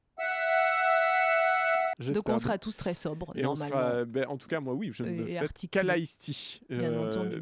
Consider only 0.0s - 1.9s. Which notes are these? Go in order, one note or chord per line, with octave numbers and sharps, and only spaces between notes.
E5 F#5 E6